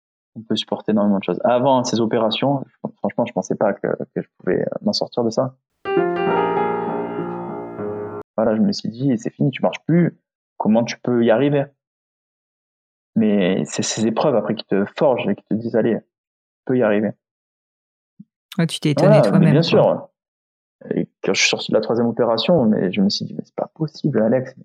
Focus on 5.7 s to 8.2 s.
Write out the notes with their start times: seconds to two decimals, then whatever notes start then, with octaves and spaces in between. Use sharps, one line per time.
5.85 G4
5.97 F3 F4
6.16 G4
6.26 A#1 A#4
6.36 G#4
6.57 A#2 G#4
6.88 A#1
7.18 F3
7.49 A#1
7.78 G#2